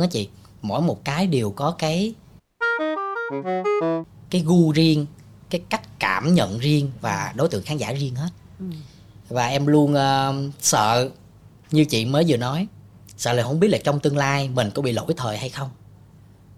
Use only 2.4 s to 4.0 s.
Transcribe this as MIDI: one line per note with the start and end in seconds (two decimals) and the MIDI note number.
2.62 2.76 70
2.79 2.96 63
2.96 3.11 67
3.15 3.25 70
3.31 3.39 49
3.44 3.59 54
3.65 3.79 68
3.81 3.97 52